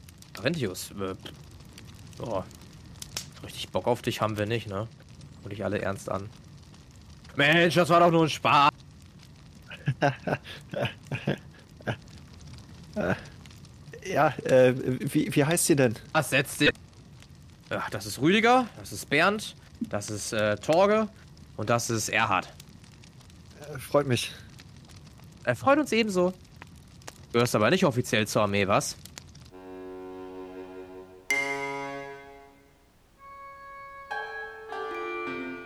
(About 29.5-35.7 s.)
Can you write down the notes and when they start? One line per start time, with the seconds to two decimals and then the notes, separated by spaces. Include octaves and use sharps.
29.52 F#2
31.30 C#3 C7
33.19 C#5
34.11 A4 G5 G#5
34.69 D4 G4 G#4
34.91 F4 D7
35.27 C3